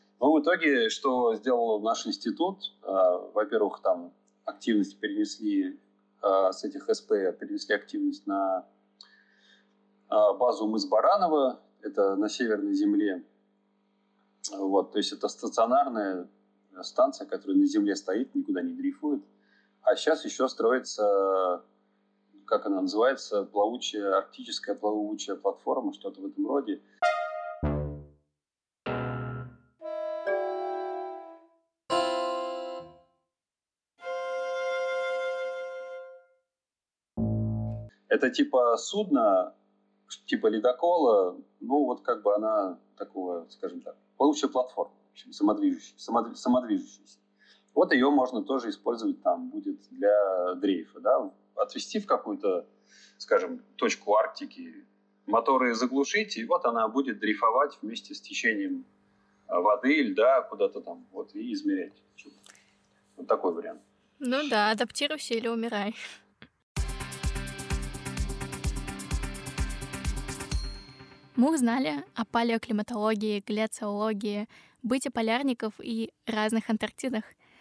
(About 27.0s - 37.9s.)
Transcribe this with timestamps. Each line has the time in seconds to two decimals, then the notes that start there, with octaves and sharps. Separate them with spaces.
27.02 D#5 F5
27.63 D2
28.86 C#2 B2 G#3 B3 E6 F6
29.82 E4 D#5
30.27 F#4 G#4 D5 F5 G5
31.90 C4 E4 F4
34.01 C5 F5
37.17 A1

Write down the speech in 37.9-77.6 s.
Это типа судно, типа ледокола, ну вот как бы она такого, скажем так, плавучая платформа, в общем, самодвижущаяся. самодвижущаяся. Вот ее можно тоже использовать там будет для дрейфа, да, отвести в какую-то, скажем, точку Арктики, моторы заглушить, и вот она будет дрейфовать вместе с течением а, воды, льда куда-то там, вот, и измерять. Вот такой вариант. Ну да, адаптируйся или умирай. Мы узнали о палеоклиматологии, гляциологии, быте полярников и разных Антарктидах.